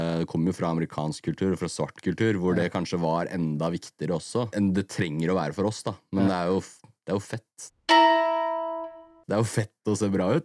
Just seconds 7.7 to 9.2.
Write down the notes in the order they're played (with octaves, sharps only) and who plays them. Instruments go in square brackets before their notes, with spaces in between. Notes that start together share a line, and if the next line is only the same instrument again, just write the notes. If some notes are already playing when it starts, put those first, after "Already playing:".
[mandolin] E4 A#5